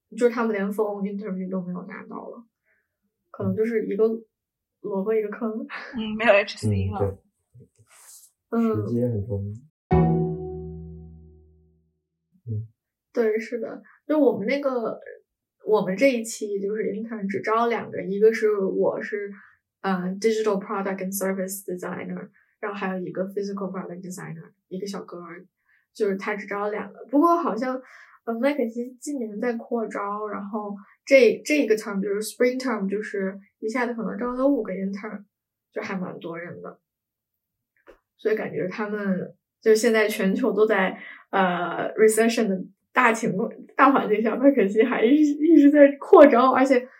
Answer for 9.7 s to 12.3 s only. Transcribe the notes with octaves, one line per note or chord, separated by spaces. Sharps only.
D#2 E3 F#4 F#5